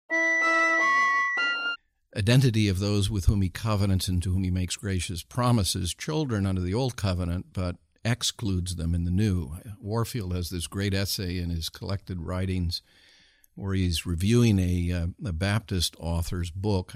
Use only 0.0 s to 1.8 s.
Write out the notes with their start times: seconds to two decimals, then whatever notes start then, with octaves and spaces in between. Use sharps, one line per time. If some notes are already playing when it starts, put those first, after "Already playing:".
0.11 E4 B6
0.42 E4 E6
0.80 C#6
1.38 F6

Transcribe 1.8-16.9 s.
identity of those with whom he covenants and to whom he makes gracious promises children under the old covenant, but excludes them in the new. Warfield has this great essay in his collected writings where he's reviewing a, uh, a Baptist author's book.